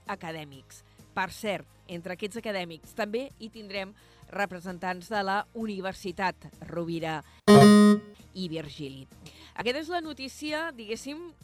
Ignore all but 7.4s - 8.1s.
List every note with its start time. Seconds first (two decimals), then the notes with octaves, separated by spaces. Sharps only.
7.48 G#3
7.54 C#3
7.61 G#3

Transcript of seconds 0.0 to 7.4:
acadèmics. Per cert, entre aquests acadèmics també hi tindrem representants de la Universitat Rovira